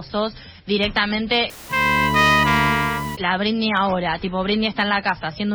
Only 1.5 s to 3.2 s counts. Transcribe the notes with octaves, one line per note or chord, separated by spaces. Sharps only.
D2 C5 B5
D#5
A#3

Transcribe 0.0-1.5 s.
sos directamente